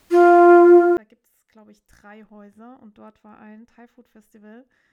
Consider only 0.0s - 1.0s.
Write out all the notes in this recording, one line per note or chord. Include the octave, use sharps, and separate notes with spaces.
F4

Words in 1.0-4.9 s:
Da gibt es, glaube ich, drei Häuser und dort war ein Thai-Food-Festival.